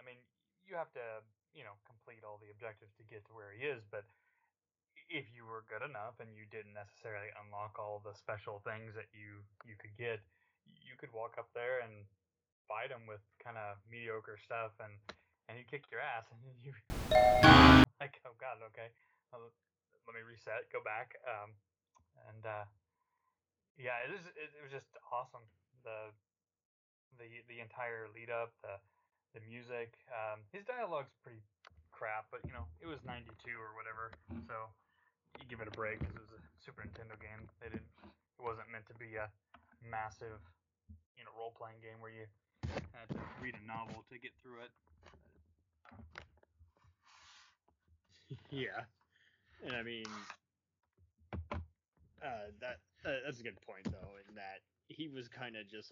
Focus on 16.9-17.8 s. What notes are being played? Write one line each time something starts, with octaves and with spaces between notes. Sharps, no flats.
D#5 F#5
D#2 C3 D#3 G#4 G5 C#6 F#6 G#6